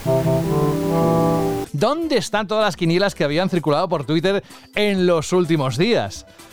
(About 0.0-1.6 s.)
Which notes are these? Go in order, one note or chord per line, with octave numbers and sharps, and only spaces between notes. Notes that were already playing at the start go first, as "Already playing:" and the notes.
C3 E3
E2 C3
D3 G3
D4
E3 G3
A#2
D4
G4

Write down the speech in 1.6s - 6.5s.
¿Dónde están todas las quinielas que habían circulado por Twitter en los últimos días?